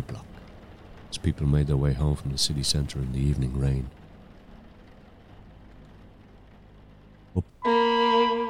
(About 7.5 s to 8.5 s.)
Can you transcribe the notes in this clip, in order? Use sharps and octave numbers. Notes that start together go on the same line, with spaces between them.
A#3 B5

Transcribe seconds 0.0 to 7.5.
a block as people made their way home from the city centre in the evening rain. Up